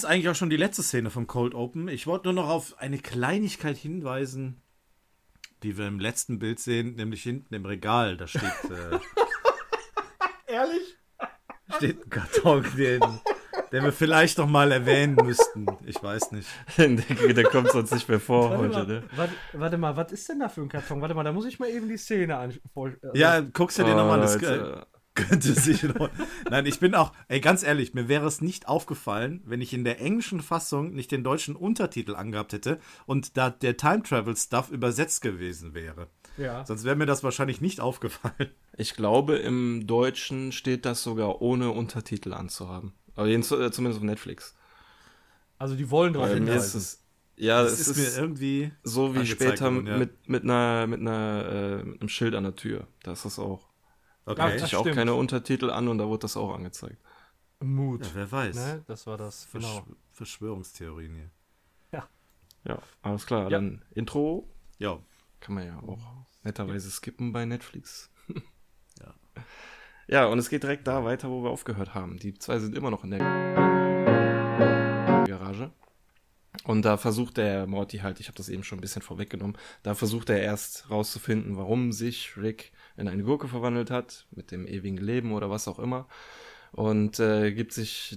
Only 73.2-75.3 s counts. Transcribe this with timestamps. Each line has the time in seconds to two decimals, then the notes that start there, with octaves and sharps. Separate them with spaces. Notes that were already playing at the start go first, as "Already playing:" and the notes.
Already playing: C#3 F#3 C#4
73.56 C#3 F#3 C#4
74.06 A#2 G#3 C#4
74.57 A#2 G#3 C#4
75.07 C#3 F#3 A#3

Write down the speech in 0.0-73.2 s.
eigentlich auch schon die letzte Szene vom Cold Open. Ich wollte nur noch auf eine Kleinigkeit hinweisen, die wir im letzten Bild sehen, nämlich hinten im Regal. Da steht. Äh, Ehrlich? Steht ein Karton, den den wir vielleicht noch mal erwähnen müssten. Ich weiß nicht. der, der kommt sonst nicht mehr vor warte heute, mal, ne? Warte, warte, mal, was ist denn da für ein Karton? Warte mal, da muss ich mal eben die Szene an. Also ja, guckst du dir oh, nochmal das. Äh, könnte sich noch. Nein, ich bin auch, ey, ganz ehrlich, mir wäre es nicht aufgefallen, wenn ich in der englischen Fassung nicht den deutschen Untertitel angehabt hätte und da der Time Travel Stuff übersetzt gewesen wäre. Ja. Sonst wäre mir das wahrscheinlich nicht aufgefallen. Ich glaube, im Deutschen steht das sogar ohne Untertitel anzuhaben. Aber äh, zumindest auf Netflix. Also die wollen drauf hinweisen. Es, ja, das es ist, ist, mir irgendwie so wie später worden, ja. mit, mit einer mit einer äh, mit einem Schild an der Tür. Da ist das auch. Okay. Da hatte ich auch keine Untertitel an und da wurde das auch angezeigt. Mut. Ja, wer weiß. Ne? Das war das. Versch genau. Verschwörungstheorien hier. Ja. Ja, alles klar. Ja. Dann Intro. Ja. Kann man ja auch netterweise skippen bei Netflix. ja. Ja, und es geht direkt da weiter, wo wir aufgehört haben. Die zwei sind immer noch in der